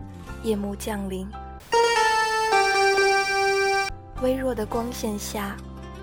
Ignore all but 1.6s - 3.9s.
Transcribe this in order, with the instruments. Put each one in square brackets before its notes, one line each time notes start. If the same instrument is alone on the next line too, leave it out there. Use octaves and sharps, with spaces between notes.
[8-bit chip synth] A#4 A#5
A#4 A#5
A4 A5
G4 G5
G4 G5
G4 G5